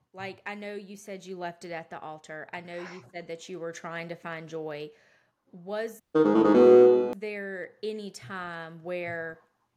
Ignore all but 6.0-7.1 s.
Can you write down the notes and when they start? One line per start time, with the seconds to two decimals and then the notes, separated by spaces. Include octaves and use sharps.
6.15 D#3
6.25 G#2
6.34 A2
6.44 G#2
6.54 B2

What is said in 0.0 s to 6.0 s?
Like, I know you said you left it at the altar. I know you said that you were trying to find joy. Was